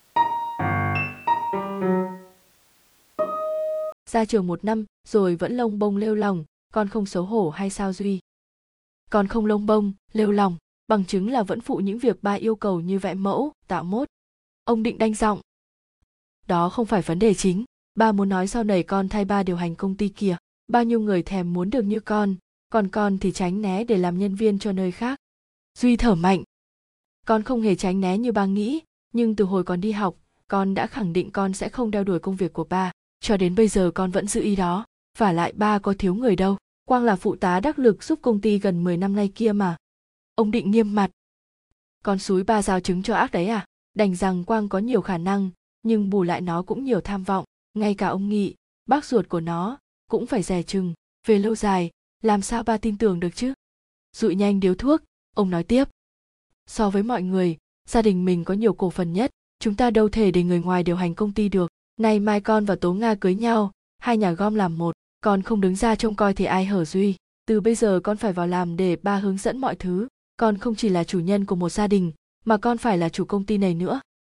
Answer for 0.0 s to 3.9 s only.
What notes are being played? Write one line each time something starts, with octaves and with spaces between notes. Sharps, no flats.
A#5
G1
E7
A#5
G3
F#3
D#5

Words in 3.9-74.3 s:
Ra trường một năm, rồi vẫn lông bông lêu lòng con không xấu hổ hay sao duy? Con không lông bông, lêu lòng bằng chứng là vẫn phụ những việc ba yêu cầu như vẽ mẫu, tạo mốt. Ông định đanh giọng. Đó không phải vấn đề chính. Ba muốn nói sau này con thay ba điều hành công ty kia. Bao nhiêu người thèm muốn được như con, còn con thì tránh né để làm nhân viên cho nơi khác. Duy thở mạnh. Con không hề tránh né như ba nghĩ, nhưng từ hồi còn đi học, con đã khẳng định con sẽ không đeo đuổi công việc của ba. Cho đến bây giờ con vẫn giữ ý đó. Và lại ba có thiếu người đâu. Quang là phụ tá đắc lực giúp công ty gần 10 năm nay kia mà ông định nghiêm mặt. Con suối ba giao chứng cho ác đấy à? Đành rằng quang có nhiều khả năng, nhưng bù lại nó cũng nhiều tham vọng. Ngay cả ông nghị, bác ruột của nó, cũng phải rẻ chừng. Về lâu dài, làm sao ba tin tưởng được chứ? Dụi nhanh điếu thuốc, ông nói tiếp. So với mọi người, gia đình mình có nhiều cổ phần nhất. Chúng ta đâu thể để người ngoài điều hành công ty được. Nay mai con và tố nga cưới nhau, hai nhà gom làm một. Con không đứng ra trông coi thì ai hở duy. Từ bây giờ con phải vào làm để ba hướng dẫn mọi thứ con không chỉ là chủ nhân của một gia đình, mà con phải là chủ công ty này nữa.